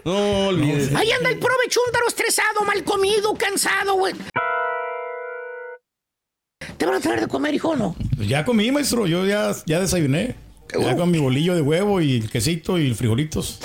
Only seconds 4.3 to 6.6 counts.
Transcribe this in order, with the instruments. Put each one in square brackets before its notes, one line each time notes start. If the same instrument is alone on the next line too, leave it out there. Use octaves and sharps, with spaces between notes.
[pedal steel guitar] A#4 B4 E5 F5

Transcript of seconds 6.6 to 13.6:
¿Te van a traer de comer, hijo o no? Pues ya comí, maestro. Yo ya, ya desayuné. Ya con mi bolillo de huevo y el quesito y frijolitos.